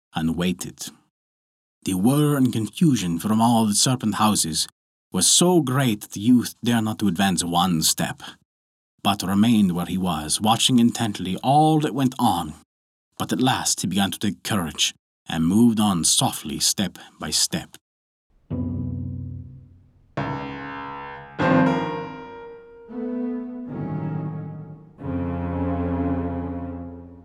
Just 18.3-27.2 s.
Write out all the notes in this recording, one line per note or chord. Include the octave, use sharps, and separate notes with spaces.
C#2 F#2 C3 B3
C#2
G#1 G2 F3 C4
A#4
A3 B3
G1 C2 A2 D#3 F#3 C#4
F2 C#3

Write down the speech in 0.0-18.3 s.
and waited. The whir and confusion from all the serpent houses was so great that the youth dared not to advance one step, but remained where he was, watching intently all that went on. But at last he began to take courage and moved on softly, step by step.